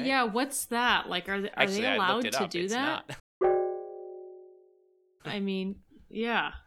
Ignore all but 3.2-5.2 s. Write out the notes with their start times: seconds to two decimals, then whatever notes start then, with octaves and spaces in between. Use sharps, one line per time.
3.41 F#4 G#4 C5 D5 D#5 G5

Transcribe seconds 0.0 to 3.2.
Yeah, what's that? Like, are they, are Actually, they allowed to do It's that?